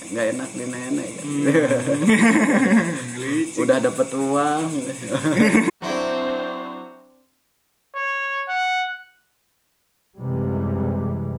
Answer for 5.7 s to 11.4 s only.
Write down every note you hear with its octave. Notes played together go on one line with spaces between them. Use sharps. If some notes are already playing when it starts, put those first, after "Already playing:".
F#3 C4 D4 E4 C5
C#5
F#5
F#2 C3 E3 G3 G#3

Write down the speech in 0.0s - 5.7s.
Nggak enak di nenek. Licik. udah dapat uang.